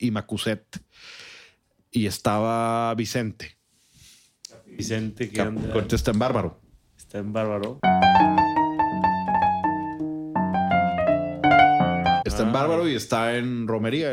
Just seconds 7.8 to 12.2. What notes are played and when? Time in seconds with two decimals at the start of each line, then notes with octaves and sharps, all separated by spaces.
7.83 F#2 F#5
8.02 G5
8.15 A5
8.20 D#3 G#5
8.38 A5
8.56 D#3 A#5
8.79 A5
8.92 F#2
9.04 A5
9.28 F#2 G#5
9.34 A5
9.42 G#5
9.64 D#3 A5
10.00 D#3
10.35 F#2 A5
10.54 G5
10.71 F2 F5
10.98 D#5
11.07 D3 E5
11.44 D3 F#5
11.51 F5
11.59 F#5
11.80 F2
12.06 G5